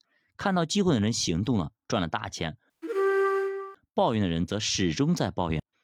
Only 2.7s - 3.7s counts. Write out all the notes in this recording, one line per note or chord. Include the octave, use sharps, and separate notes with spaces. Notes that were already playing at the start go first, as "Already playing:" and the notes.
E4
A#4
G4